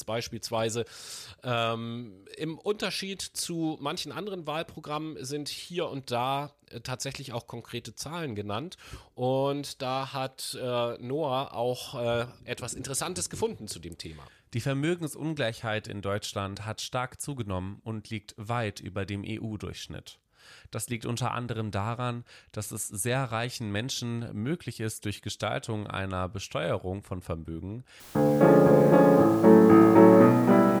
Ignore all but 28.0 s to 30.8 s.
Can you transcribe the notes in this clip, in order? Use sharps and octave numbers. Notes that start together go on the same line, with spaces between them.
D2
D3 F3 G#3 C#4
D2
D3 F3 G#3 C#4
A1
A2 F#3 A3 C#4
A1
A2 F#3 A3 C#4
B2
G3 B3 E4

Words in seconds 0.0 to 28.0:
beispielsweise. Ähm, Im Unterschied zu manchen anderen Wahlprogrammen sind hier und da tatsächlich auch konkrete Zahlen genannt. Und da hat äh, Noah auch äh, etwas Interessantes gefunden zu dem Thema. Die Vermögensungleichheit in Deutschland hat stark zugenommen und liegt weit über dem EU-Durchschnitt. Das liegt unter anderem daran, dass es sehr reichen Menschen möglich ist, durch Gestaltung einer Besteuerung von Vermögen,